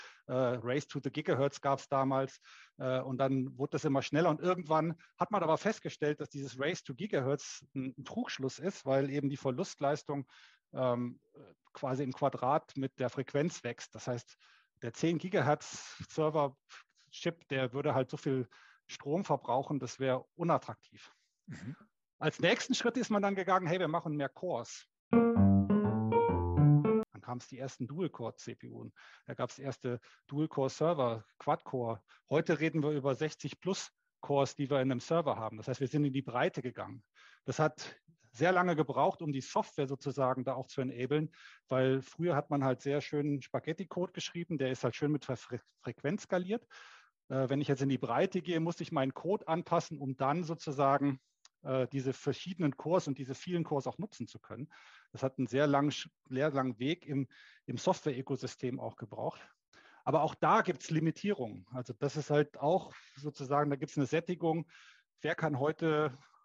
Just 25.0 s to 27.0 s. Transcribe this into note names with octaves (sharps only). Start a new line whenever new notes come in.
A#3
G2
G#3
A2
A#4
F2
D3
A3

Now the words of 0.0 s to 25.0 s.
äh, Race to the Gigahertz gab es damals. Äh, und dann wurde das immer schneller. Und irgendwann hat man aber festgestellt, dass dieses Race to Gigahertz ein, ein Trugschluss ist, weil eben die Verlustleistung ähm, quasi im Quadrat mit der Frequenz wächst. Das heißt, der 10 Gigahertz Server-Chip, der würde halt so viel Strom verbrauchen, das wäre unattraktiv. Mhm. Als nächsten Schritt ist man dann gegangen, hey, wir machen mehr Cores.